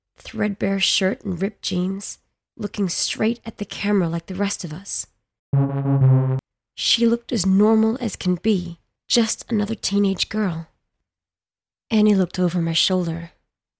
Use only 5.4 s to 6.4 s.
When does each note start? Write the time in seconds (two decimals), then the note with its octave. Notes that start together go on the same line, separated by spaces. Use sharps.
5.53 C#3
5.69 C#3
5.85 C#3
6.01 C3